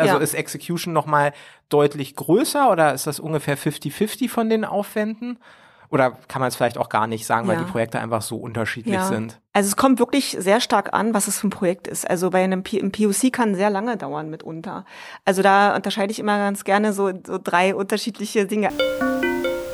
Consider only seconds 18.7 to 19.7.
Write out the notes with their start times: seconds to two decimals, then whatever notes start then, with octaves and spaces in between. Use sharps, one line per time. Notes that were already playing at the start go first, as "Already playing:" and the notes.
Already playing: D4
18.80 C5
19.01 C4
19.23 F4
19.44 C5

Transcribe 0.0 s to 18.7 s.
Also ja. ist Execution noch mal deutlich größer oder ist das ungefähr 50-50 von den Aufwänden? Oder kann man es vielleicht auch gar nicht sagen, weil ja. die Projekte einfach so unterschiedlich ja. sind? Also es kommt wirklich sehr stark an, was es für ein Projekt ist. Also bei einem P POC kann sehr lange dauern mitunter. Also da unterscheide ich immer ganz gerne so, so drei unterschiedliche Dinge.